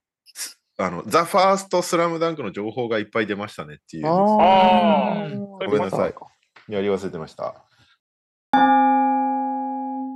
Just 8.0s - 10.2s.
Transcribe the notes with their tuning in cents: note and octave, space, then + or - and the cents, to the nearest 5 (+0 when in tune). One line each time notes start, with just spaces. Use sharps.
C4 +0 G#5 -5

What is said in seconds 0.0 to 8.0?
あの、ザ・ファースト・スラムダンクの情報がいっぱい出ましたねっていうあーごめんなさいス。やり忘れてました。